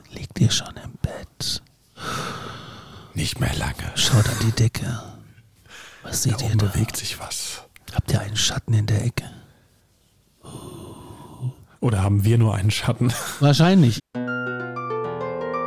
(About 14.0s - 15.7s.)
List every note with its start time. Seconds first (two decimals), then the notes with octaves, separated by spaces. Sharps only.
14.14 B2
14.27 F6
14.46 F#4
14.60 F4
14.76 D6
14.90 A4
15.04 E2
15.20 C5
15.41 A#4
15.53 D6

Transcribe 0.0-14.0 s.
Liegt ihr schon im Bett? Nicht mehr lange. Schaut an die Decke. Was Da seht ihr oben da? bewegt sich was. Habt ihr einen Schatten in der Ecke? Oder haben wir nur einen Schatten? Wahrscheinlich.